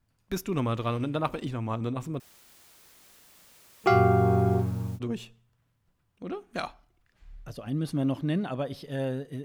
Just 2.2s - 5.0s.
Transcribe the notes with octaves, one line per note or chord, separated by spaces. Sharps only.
F#2 A#2 F#4 G4 F5